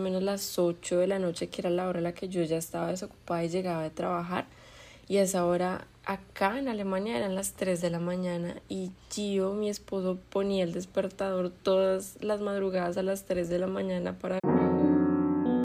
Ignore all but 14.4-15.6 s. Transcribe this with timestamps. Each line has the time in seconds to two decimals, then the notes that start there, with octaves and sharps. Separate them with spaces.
14.43 F2 D#3 F#3 F4
14.61 D#4
14.79 D4
15.46 B3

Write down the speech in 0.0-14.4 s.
menos las 8 de la noche, que era la hora en la que yo ya estaba desocupada y llegaba de trabajar y a esa hora acá en Alemania eran las 3 de la mañana y Gio, mi esposo, ponía el despertador todas las madrugadas a las 3 de la mañana para